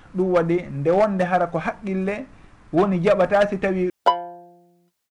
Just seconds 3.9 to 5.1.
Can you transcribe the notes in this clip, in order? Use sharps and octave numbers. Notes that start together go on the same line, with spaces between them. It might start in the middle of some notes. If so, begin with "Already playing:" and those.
F3 B5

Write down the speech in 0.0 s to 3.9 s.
ɗum waɗi nde wonde hara ko haqqille woni jaɓata si tawi